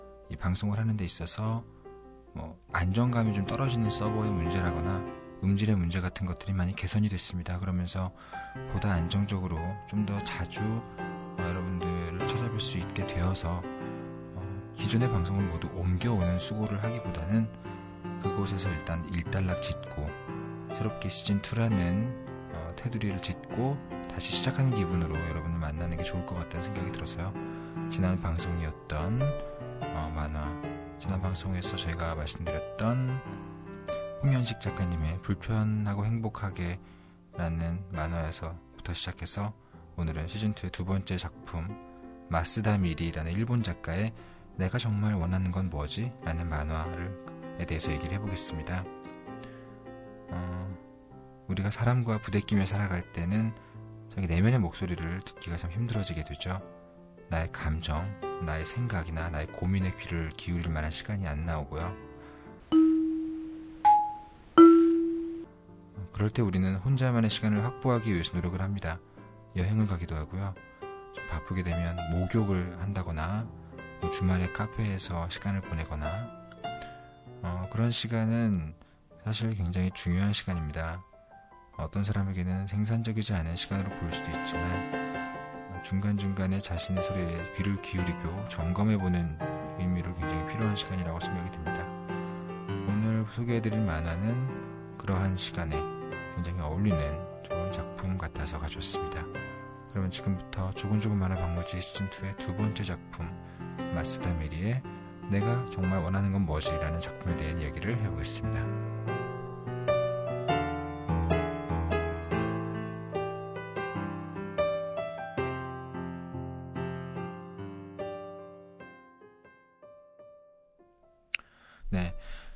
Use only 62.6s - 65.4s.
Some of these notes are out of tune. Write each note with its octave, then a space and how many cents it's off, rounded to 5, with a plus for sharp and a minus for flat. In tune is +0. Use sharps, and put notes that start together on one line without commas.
D#4 +45
G#5 +15
E4 +15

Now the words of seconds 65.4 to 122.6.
그럴 때 우리는 혼자만의 시간을 확보하기 위해서 노력을 합니다. 여행을 가기도 하고요. 좀 바쁘게 되면 목욕을 한다거나 뭐 주말에 카페에서 시간을 보내거나 어, 그런 시간은 사실 굉장히 중요한 시간입니다. 어떤 사람에게는 생산적이지 않은 시간으로 보일 수도 있지만 중간중간에 자신의 소리에 귀를 기울이고 점검해보는 의미로 굉장히 필요한 시간이라고 생각이 듭니다. 오늘 소개해드릴 만화는 그러한 시간에 굉장히 어울리는 좋은 작품 같아서 가져왔습니다. 그러면 지금부터 조근조근 만화 박물지 시즌2의 두 번째 작품 마스다 미리의 내가 정말 원하는 건 뭐지? 라는 작품에 대한 이야기를 해보겠습니다. 네.